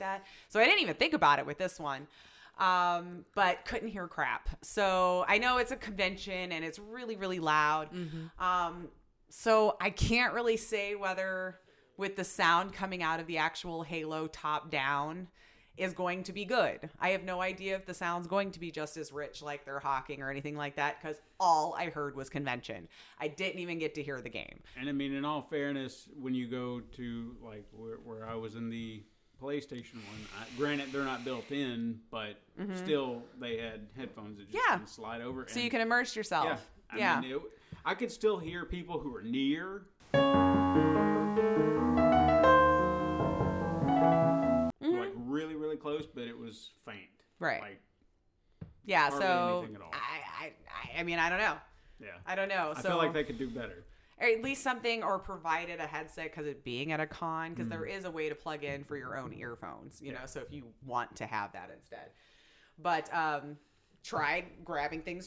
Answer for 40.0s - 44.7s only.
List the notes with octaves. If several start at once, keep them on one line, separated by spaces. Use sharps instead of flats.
C#3 C#5
F#2
F#2
D#3
G#3
G#3
A3
D#3
E2
D#2 E5
F#5
D#2
E5
D#2
C5
D#2
F#3
D#2
F#1
F#1
E3
C#3
F#5
E5
E3 F#5
E5
C#3
E2 E5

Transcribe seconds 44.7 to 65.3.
Mm-hmm. like really, really close, but it was faint. Right. Like, yeah. hardly So anything at all. I, I, I mean, I don't know. yeah. I don't know. I so feel like they could do better. or at least something or provided a headset because it being at a con because there is a way to plug in for your own earphones you know so if you want to have that instead but um tried grabbing things